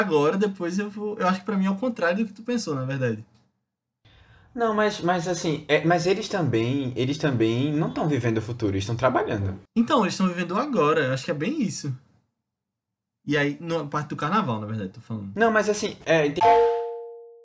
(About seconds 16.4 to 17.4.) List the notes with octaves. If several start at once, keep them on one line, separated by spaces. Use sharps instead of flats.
A#4 F5 A5